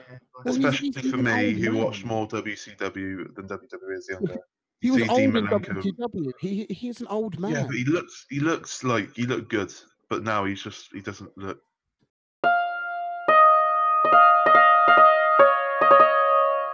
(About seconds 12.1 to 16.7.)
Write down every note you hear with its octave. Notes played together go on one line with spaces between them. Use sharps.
F5
D#5
D#5
F5
D#5
F5
F5
D#5
C#5
D#5
C#5
D#5